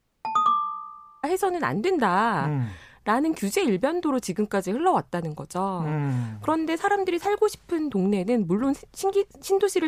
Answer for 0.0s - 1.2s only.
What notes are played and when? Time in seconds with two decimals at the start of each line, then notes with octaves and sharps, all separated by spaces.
0.25 A5
0.35 D#6
0.46 D6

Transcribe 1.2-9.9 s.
해서는 안 된다. 음. 라는 규제 일변도로 지금까지 흘러왔다는 거죠. 음. 그런데 사람들이 살고 싶은 동네는 물론 신기, 신도시를